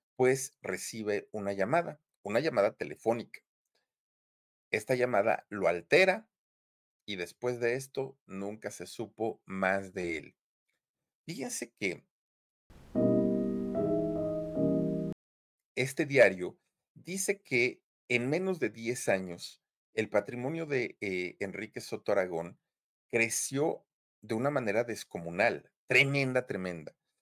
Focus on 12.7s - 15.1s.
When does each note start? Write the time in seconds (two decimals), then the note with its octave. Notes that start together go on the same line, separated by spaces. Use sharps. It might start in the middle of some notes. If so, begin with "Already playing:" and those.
12.95 B2 G3 A#3 C#4 E4 D#5
13.75 E3 G#3 D#4 E5
14.16 D#5
14.55 E3 G3 A#3 C#4 D#5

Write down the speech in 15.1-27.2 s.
este diario dice que en menos de 10 años el patrimonio de eh, Enrique Soto Aragón creció de una manera descomunal, tremenda, tremenda.